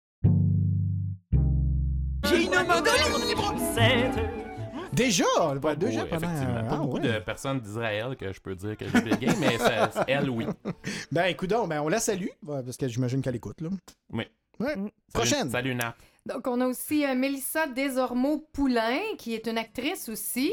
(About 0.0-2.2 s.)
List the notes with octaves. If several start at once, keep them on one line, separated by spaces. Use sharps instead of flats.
G2 D3 F3 A#3
C2 C3 D#3